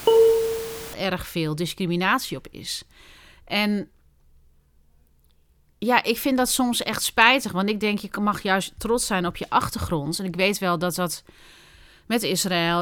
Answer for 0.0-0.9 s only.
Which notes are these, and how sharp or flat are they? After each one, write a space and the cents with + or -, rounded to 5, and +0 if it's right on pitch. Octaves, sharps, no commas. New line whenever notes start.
A4 +45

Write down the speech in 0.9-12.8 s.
erg veel discriminatie op is. En ja, ik vind dat soms echt spijtig, want ik denk je mag juist trots zijn op je achtergrond. En ik weet wel dat dat met Israël